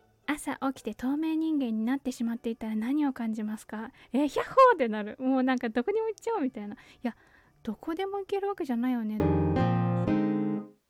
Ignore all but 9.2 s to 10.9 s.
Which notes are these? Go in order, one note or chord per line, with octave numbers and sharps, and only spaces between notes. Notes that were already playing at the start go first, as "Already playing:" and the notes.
Already playing: F2 D#3 G3 D4 G#4
A#2 F3 C4
D3 G#3 C4 D#4